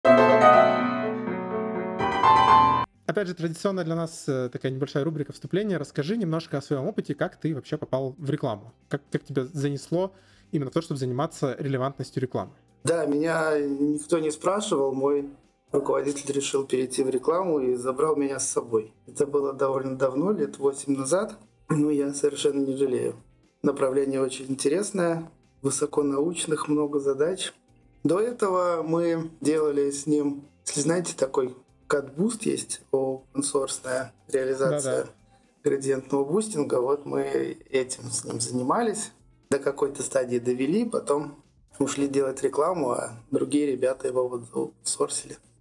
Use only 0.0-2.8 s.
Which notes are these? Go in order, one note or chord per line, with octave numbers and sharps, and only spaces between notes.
B2 C5 E5
A4 C5
A3 C5 E5
D#5 F#5
F#3 E5 G5
B2
A3
F#3
A3
F#3
D#2 G5 B5
G5 B5
E1 A5 C6
G5 B5
E1 A5 C6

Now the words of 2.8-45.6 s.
Опять же, традиционно для нас э, такая небольшая рубрика вступления. Расскажи немножко о своем опыте, как ты вообще попал в рекламу. Как, как тебя занесло именно в то, чтобы заниматься релевантностью рекламы? Да, меня никто не спрашивал. Мой руководитель решил перейти в рекламу и забрал меня с собой. Это было довольно давно, лет 8 назад, но я совершенно не жалею. Направление очень интересное, высоконаучных, много задач. До этого мы делали с ним, если знаете, такой CatBoost есть, open source реализация Да-да. градиентного бустинга. Вот мы этим с ним занимались, до какой-то стадии довели, потом ушли делать рекламу, а другие ребята его вот сорсили.